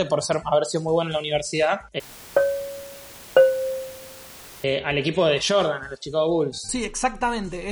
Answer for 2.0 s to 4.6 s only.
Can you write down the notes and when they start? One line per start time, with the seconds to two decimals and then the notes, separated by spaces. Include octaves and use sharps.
2.36 C#5
3.37 C5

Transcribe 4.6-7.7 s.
al equipo de Jordan, a los Chicago Bulls. Sí, exactamente.